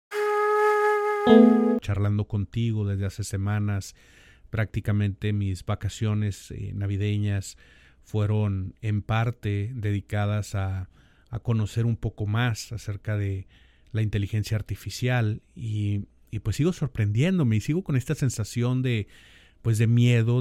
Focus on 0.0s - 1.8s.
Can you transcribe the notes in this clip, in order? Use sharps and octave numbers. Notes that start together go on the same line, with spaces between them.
G#4
A3 B3